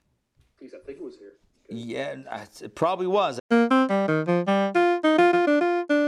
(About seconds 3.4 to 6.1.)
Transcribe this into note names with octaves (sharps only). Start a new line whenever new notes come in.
A#3
C4
G3
D#3
F3
G3
F4
D#4
F4
F4
D4
F4
D4